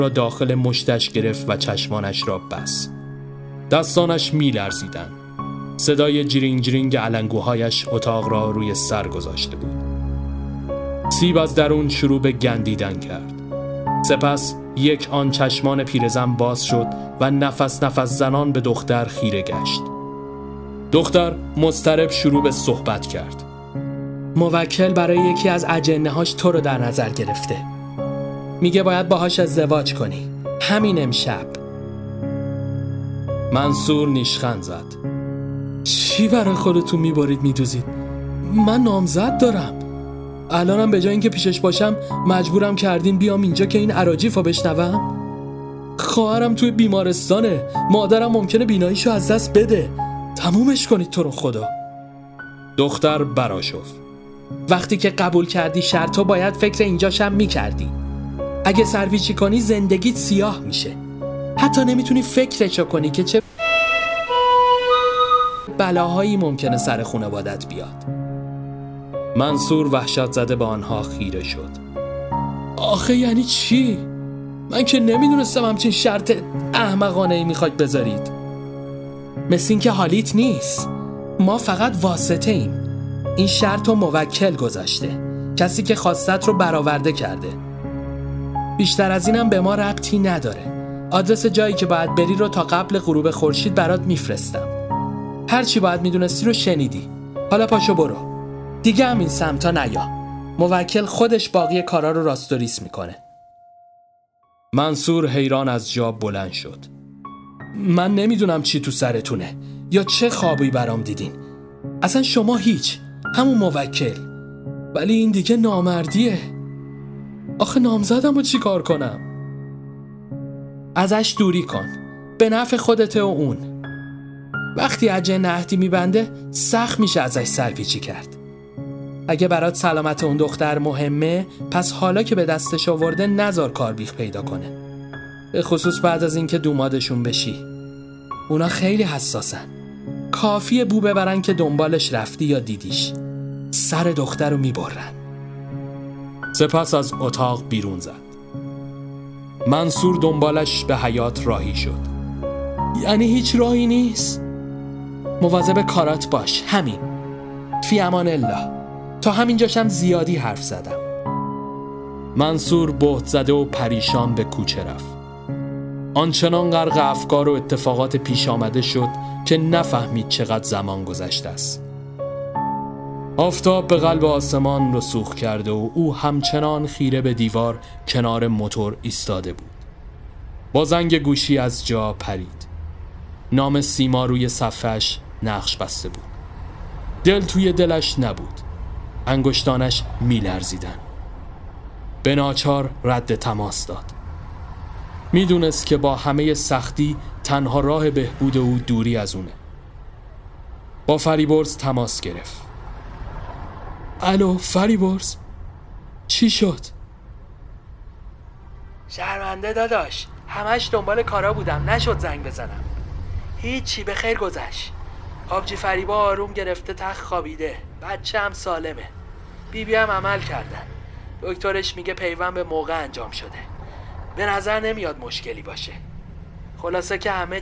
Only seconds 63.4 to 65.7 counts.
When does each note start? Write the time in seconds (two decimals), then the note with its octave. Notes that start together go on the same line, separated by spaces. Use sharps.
63.60 E5
64.29 B4 B5
64.90 D#6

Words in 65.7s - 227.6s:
بلاهایی ممکنه سر خانوادت بیاد. منصور وحشت زده به آنها خیره شد. آخه یعنی چی؟ من که نمی‌دونستم همچین شرط احمقانه ای می‌خواید بذارید. مثل اینکه حالیت نیست. ما فقط واسطه ایم این شرط و موکل گذاشته. کسی که خواستت رو برآورده کرده. بیشتر از اینم به ما ربطی نداره. آدرس جایی که باید بری رو تا قبل غروب خورشید برات میفرستم. هرچی باید می‌دونستی رو شنیدی. حالا پاشو برو. دیگه هم این سمتا نیا. موکل خودش باقی کارا رو راستوریس می‌کنه. منصور حیران از جا بلند شد. من نمی‌دونم چی تو سرتونه یا چه خوابی برام دیدین. اصلا شما هیچ همون موکل. ولی این دیگه نامردیه. آخه نامزدم رو چی کار کنم؟ ازش دوری کن. به نفع خودت و اون. وقتی عجه نهدی میبنده سخت میشه ازش سرپیچی کرد. اگه برات سلامت اون دختر مهمه پس حالا که به دستش آورده نزار کار بیخ پیدا کنه. به خصوص بعد از اینکه دومادشون بشی. اونا خیلی حساسن. کافیه بو ببرن که دنبالش رفتی یا دیدیش. سر دختر رو می‌برن. سپس از اتاق بیرون زد. منصور دنبالش به حیات راهی شد. یعنی هیچ راهی نیست؟ مواظب کارات باش. همین. فی امان الله. تا همینجاشم زیادی حرف زدم. منصور بهت زده و پریشان به کوچه رفت. آنچنان غرق افکار و اتفاقات پیش آمده شد که نفهمید چقدر زمان گذشته است. آفتاب به قلب آسمان رسوخ کرده و او همچنان خیره به دیوار کنار موتور ایستاده بود. با زنگ گوشی از جا پرید. نام سیما روی صفحش نقش بسته بود. دل توی دلش نبود. انگشتانش میلرزیدن. به ناچار رد تماس داد. می‌دونست که با همه سختی تنها راه بهبود او دوری از اونه. با فریبرز تماس گرفت. الو فریبرز؟ چی شد؟ شرمنده داداش همش دنبال کارا بودم نشد زنگ بزنم. هیچی به خیر گذشت. آبجی فریبا آروم گرفته تخت خوابیده. بچه هم سالمه. بیبی هم عمل کردن دکترش میگه پیوند به موقع انجام شده. به نظر نمیاد مشکلی باشه. خلاصه که همه